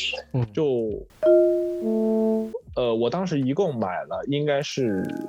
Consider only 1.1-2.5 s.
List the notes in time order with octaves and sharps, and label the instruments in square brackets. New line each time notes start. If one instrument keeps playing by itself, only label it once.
[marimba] F4 D#5
[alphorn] A3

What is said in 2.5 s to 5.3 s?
呃我当时一共买了应该是